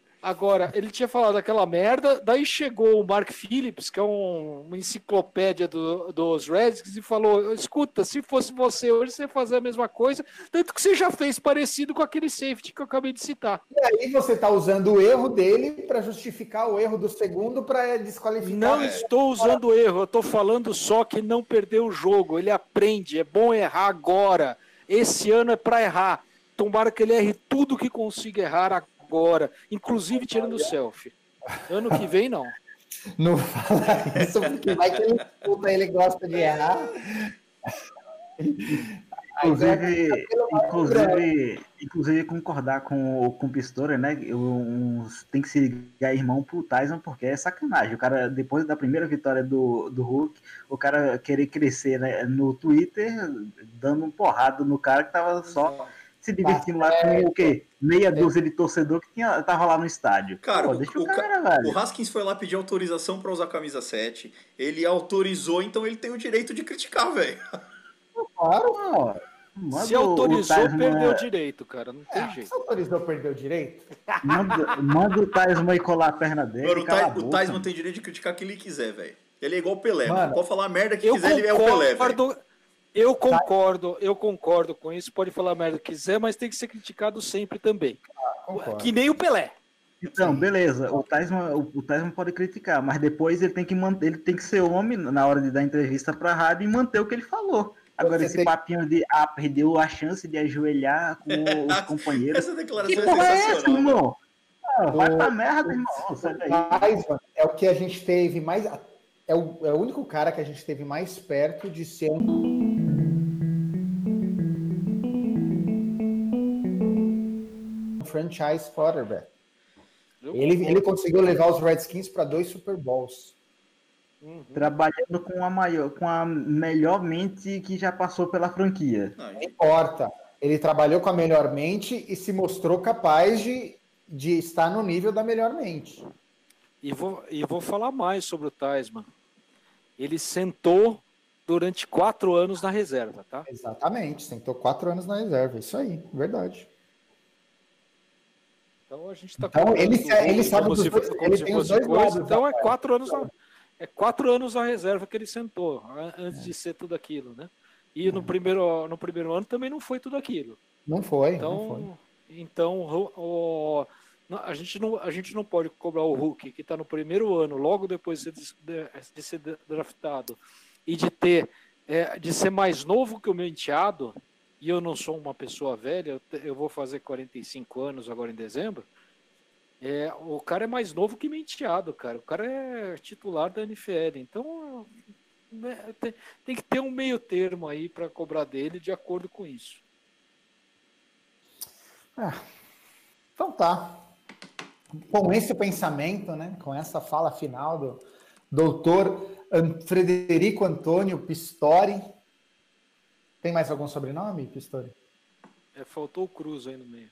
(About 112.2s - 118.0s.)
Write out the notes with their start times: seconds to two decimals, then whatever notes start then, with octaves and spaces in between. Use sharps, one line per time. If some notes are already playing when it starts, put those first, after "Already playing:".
Already playing: F#3 A3 B3
112.28 E4
112.44 B3
112.61 A3
112.77 E3
112.88 D3
112.98 E3
113.41 E3
113.74 F#3
114.06 A3
114.22 F#3
114.39 E3
114.55 E3
114.71 F#3
114.87 A3
115.04 B3
115.14 B3
115.24 A3
115.36 E3
115.51 F#3
115.68 A3
116.00 A3
116.33 B3
116.64 F#3
116.81 A3
116.97 A3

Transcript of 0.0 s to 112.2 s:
Agora, ele tinha falado aquela merda, daí chegou o Mark Phillips, que é um- uma enciclopédia do- dos Redskins, e falou: escuta, se fosse você hoje, você ia fazer a mesma coisa, tanto que você já fez parecido com aquele safety que eu acabei de citar. E aí você tá usando o erro dele para justificar o erro do segundo para desqualificar. Não estou usando erro, eu estou falando só que não perdeu o jogo. Ele aprende, é bom errar agora. Esse ano é para errar. Tomara que ele erre tudo que consiga errar agora, inclusive tirando o selfie. Ano que vem, não. Não fala isso, porque vai que ele escuta, ele gosta de errar. Inclusive, inclusive, inclusive concordar com, o- com o Pistori, né? eu- uns- tem que se ligar irmão pro Tyson, porque é sacanagem. O cara, depois da primeira vitória do, do Hulk, o cara querer crescer né, no Twitter, dando um porrada no cara que tava só se divertindo lá com o quê? Meia dúzia de torcedor que tinha, tava lá no estádio. Cara, Pô, o, deixa o, o ca- cara, velho. o Haskins foi lá pedir autorização pra usar a camisa 7. Ele autorizou, então ele tem o direito de criticar, velho. Claro. Pô, manda Se o- autorizou, o Tasman- perdeu o direito, cara. Não tem É, jeito. se autorizou perder o direito? Manda, manda o Tasman aí colar a perna dele. Mano, o, Ty, o. Tyson tem direito de criticar quem ele quiser, velho. Ele é igual o Pelé, Mano, mano. Pode falar a merda que quiser, ele é o Pelé, concordo, eu concordo, eu concordo com isso. Pode falar a merda que quiser, mas tem que ser criticado sempre também. Concordo. Que nem o Pelé. Então, beleza, o Tasman, o, o Tasman pode criticar, mas depois ele tem que manter, ele tem que ser homem na hora de dar entrevista pra rádio e manter o que ele falou. Agora, Você esse tem- papinho de ah, perdeu a chance de ajoelhar com os companheiros. Essa declaração Que é porra é essa, sensacional. irmão? Ah, vai O- pra merda, irmão. Sai daí. Heisman é o que a gente teve mais. É o, é o único cara que a gente teve mais perto de ser um